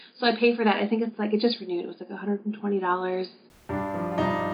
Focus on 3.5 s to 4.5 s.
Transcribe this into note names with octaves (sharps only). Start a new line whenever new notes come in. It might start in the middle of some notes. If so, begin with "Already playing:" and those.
G2 D4
F3
F4
G2 D#4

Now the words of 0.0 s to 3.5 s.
so I pay for that. I think it's like, it just renewed. It was like $120